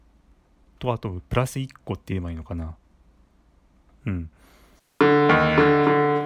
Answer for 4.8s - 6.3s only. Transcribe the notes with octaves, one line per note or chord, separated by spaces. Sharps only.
D3
D#2
D3
D3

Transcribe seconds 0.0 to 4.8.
と、あと、プラス1個って言えばいいのかな。うん。